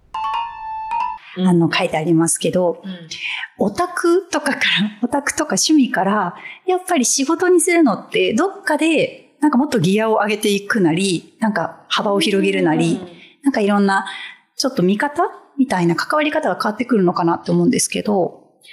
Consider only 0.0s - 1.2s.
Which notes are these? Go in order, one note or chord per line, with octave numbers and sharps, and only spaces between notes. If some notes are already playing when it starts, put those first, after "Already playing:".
A5 C6
C#6
A#5 C6
A#5
B5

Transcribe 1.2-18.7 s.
うんあの、書いてありますけど、うんオタクとかから、オタクとか趣味から、やっぱり仕事にするのって、どっかで、なんかもっとギアを上げていくなり、なんか幅を広げるなり、なんかいろんな、ちょっと見方みたいな関わり方が変わってくるのかなって思うんですけど、